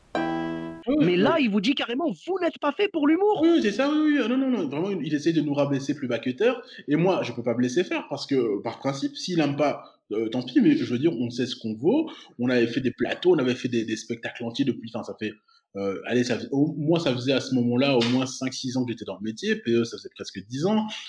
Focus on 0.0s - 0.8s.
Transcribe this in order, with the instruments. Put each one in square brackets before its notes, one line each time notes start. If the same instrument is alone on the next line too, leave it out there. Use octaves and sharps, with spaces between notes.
[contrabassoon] E2 [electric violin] E4 [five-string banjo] G5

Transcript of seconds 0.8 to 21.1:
Mais là, il vous dit carrément vous n'êtes pas fait pour l'humour. Oui, c'est ça, oui, oui. Non, non, non. Vraiment, il essaie de nous rabaisser plus bas que terre. Et moi, je peux pas me laisser faire parce que, par principe, s'il aime pas, euh, tant pis, mais je veux dire, on sait ce qu'on vaut. On avait fait des plateaux, on avait fait des, des spectacles entiers depuis, enfin, ça fait, euh, allez, ça, au moins, ça faisait à ce moment-là au moins 5-6 ans que j'étais dans le métier. PE, ça faisait presque 10 ans.